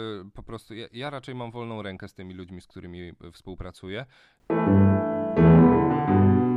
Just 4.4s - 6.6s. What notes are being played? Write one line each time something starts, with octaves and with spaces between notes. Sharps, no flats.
E3 A3
G2 E3 A3
E2 E3 A3
D3 G3
D3
D3
G2 B2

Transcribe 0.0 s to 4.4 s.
po prostu, ja, ja, raczej mam wolną rękę z tymi ludźmi, z którymi współpracuję.